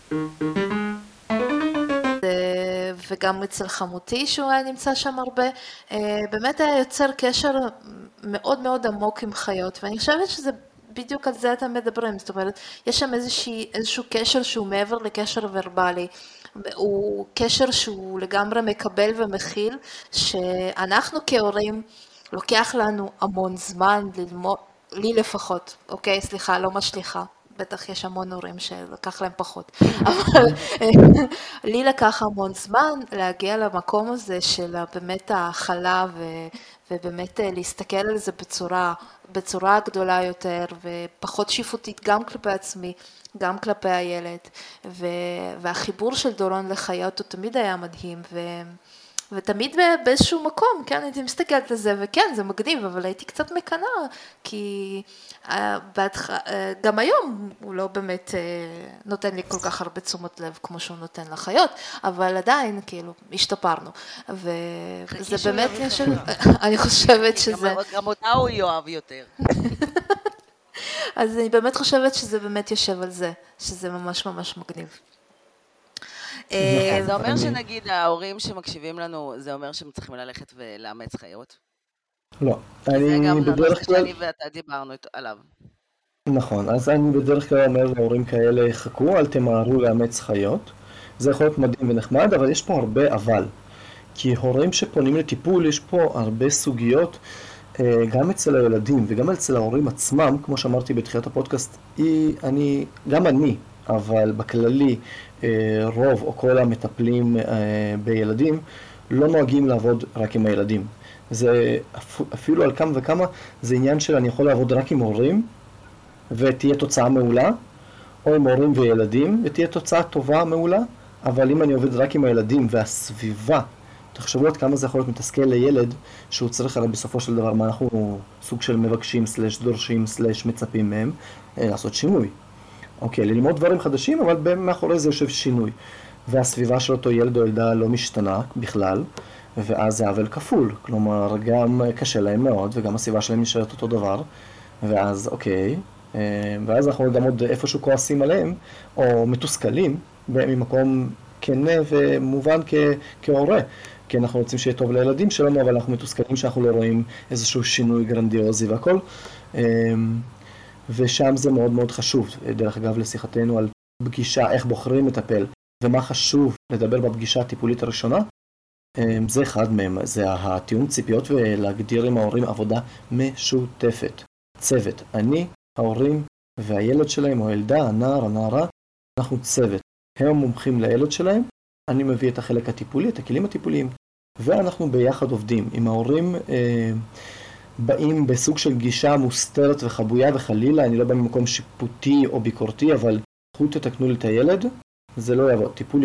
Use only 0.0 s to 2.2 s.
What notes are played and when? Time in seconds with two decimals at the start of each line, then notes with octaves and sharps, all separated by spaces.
0.11 D#3
0.41 D#3
0.56 G3
0.70 G#3
1.30 A3
1.39 B3
1.49 D4
1.60 D#4
1.74 D4
1.89 C#4
2.04 C4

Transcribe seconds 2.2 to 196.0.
אה, וגם אצל חמותי שהוא היה נמצא שם הרבה, אה, באמת היה יוצר קשר מאוד מאוד עמוק עם חיות, ואני חושבת שזה בדיוק על זה אתם מדברים, זאת אומרת, יש שם איזושהי, איזשהו קשר שהוא מעבר לקשר ורבלי. הוא קשר שהוא לגמרי מקבל ומכיל, שאנחנו כהורים, לוקח לנו המון זמן ללמוד, לי לפחות, אוקיי? סליחה, לא משליכה. בטח יש המון הורים שלקח להם פחות. אבל לי לקח המון זמן להגיע למקום הזה של באמת ההכלה ובאמת להסתכל על זה בצורה, בצורה גדולה יותר ופחות שיפוטית גם כלפי עצמי, גם כלפי הילד. והחיבור של דורון לחיות הוא תמיד היה מדהים. ו... ותמיד באיזשהו מקום, כן, הייתי מסתכלת על זה, וכן, זה מגניב, אבל הייתי קצת מקנאה, כי אה, אה, גם היום הוא לא באמת אה, נותן לי כל כך הרבה תשומת לב כמו שהוא נותן לחיות, אבל עדיין, כאילו, השתפרנו. וזה באמת, יש... אני חושבת שזה... גם אותה הוא יאהב יותר. אז אני באמת חושבת שזה באמת יושב על זה, שזה ממש ממש מגניב. אה, זה אומר שנגיד ההורים שמקשיבים לנו, זה אומר שהם צריכים ללכת ולאמץ חיות? לא. זה גם הנושא שאני ואתה דיברנו עליו. נכון, אז אני בדרך כלל אומר להורים כאלה, חכו, אל תמהרו לאמץ חיות. זה יכול להיות מדהים ונחמד, אבל יש פה הרבה אבל. כי הורים שפונים לטיפול, יש פה הרבה סוגיות, אה, גם אצל הילדים וגם אצל ההורים עצמם, כמו שאמרתי בתחילת הפודקאסט, היא, אני, גם אני, אבל בכללי רוב או כל המטפלים אה, בילדים לא נוהגים לעבוד רק עם הילדים. זה אפילו על כמה וכמה, זה עניין של אני יכול לעבוד רק עם הורים ותהיה תוצאה מעולה, או עם הורים וילדים ותהיה תוצאה טובה, מעולה, אבל אם אני עובד רק עם הילדים והסביבה, תחשבו עד כמה זה יכול להיות מתסכל לילד שהוא צריך הרי בסופו של דבר מה אנחנו סוג של מבקשים סלש דורשים סלש מצפים מהם אה, לעשות שינוי. אוקיי, ללמוד דברים חדשים, אבל מאחורי זה יושב שינוי. והסביבה של אותו ילד או ילדה לא משתנה בכלל, ואז זה עוול כפול. כלומר, גם קשה להם מאוד, וגם הסביבה שלהם נשארת אותו דבר, ואז אוקיי, אה, ואז אנחנו גם עוד איפשהו כועסים עליהם, או מתוסכלים, ממקום כנה ומובן כ- כהורה. כי אנחנו רוצים שיהיה טוב לילדים שלנו, אבל אנחנו מתוסכלים שאנחנו לא רואים איזשהו שינוי גרנדיוזי והכל. ושם זה מאוד מאוד חשוב. דרך אגב, לשיחתנו על פגישה, איך בוחרים מטפל, ומה חשוב לדבר בפגישה הטיפולית הראשונה, אמ, זה אחד מהם, זה התיאום ציפיות ולהגדיר עם ההורים עבודה משותפת. צוות. אני, ההורים והילד שלהם, או הילדה, הנער, הנערה, אנחנו צוות. הם המומחים לילד שלהם, אני מביא את החלק הטיפולי, את הכלים הטיפוליים, ואנחנו ביחד עובדים. עם ההורים אה, באים בסוג של גישה מוסתרת וחבויה, וחלילה, אני לא בא ממקום שיפוטי או ביקורתי, אבל קחו תתקנו לי את הילד, זה לא יעבוד. טיפול